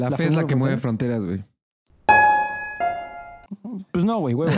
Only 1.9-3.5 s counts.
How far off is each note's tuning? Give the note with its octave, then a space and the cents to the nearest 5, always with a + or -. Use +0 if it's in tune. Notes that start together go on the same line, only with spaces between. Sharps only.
G#5 +20
F5 -5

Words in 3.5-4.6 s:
Pues no, güey, güey.